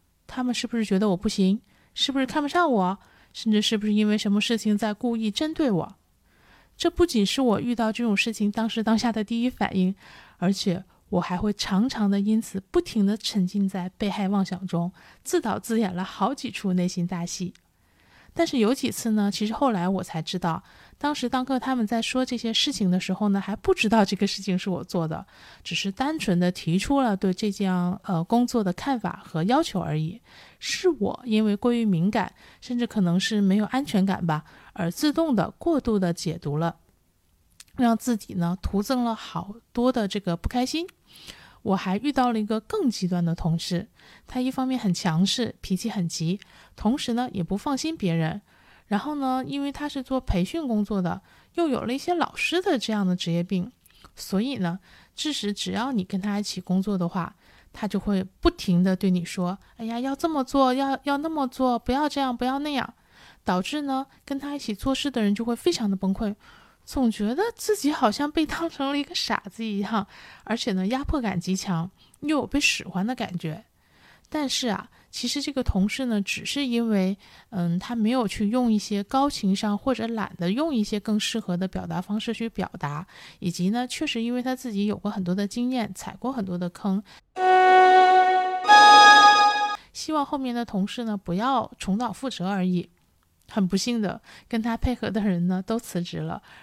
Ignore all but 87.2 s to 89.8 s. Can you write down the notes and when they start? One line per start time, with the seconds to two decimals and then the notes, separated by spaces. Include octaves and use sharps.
87.39 F#4
88.68 G#5 D#6